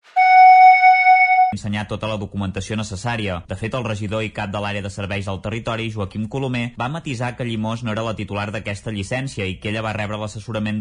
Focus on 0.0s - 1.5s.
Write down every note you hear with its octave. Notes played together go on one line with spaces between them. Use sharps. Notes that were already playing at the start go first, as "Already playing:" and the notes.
F#5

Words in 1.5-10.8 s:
ensenyar tota la documentació necessària. De fet, el regidor i cap de l'àrea de serveis al territori, Joaquim Colomer, va matisar que Llimós no era la titular d'aquesta llicència i que ella va rebre l'assessorament